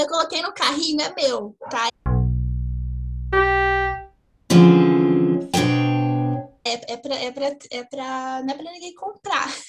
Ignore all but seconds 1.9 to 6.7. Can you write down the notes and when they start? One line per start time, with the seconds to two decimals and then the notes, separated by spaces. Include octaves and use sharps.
2.06 B1
3.33 G4
4.50 D3 E3 F3 G#3 C4 C#4
5.54 B2 D4 C5 C#5 G5